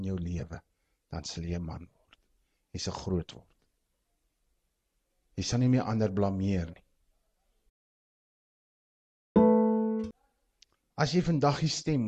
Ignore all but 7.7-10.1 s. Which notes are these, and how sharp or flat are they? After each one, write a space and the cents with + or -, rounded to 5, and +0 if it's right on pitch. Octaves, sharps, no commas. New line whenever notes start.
A3 +0 B4 +0